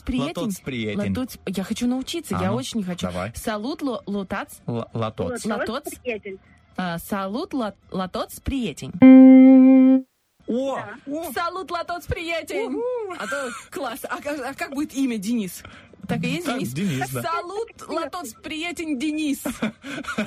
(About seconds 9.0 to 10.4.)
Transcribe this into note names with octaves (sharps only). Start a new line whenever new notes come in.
C4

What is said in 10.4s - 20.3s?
О! Салут лотоц приятен. А то класс. А, как- а как будет имя Денис? Так и есть Так, Денис? Денис, да. Салут лотоц приятен Денис.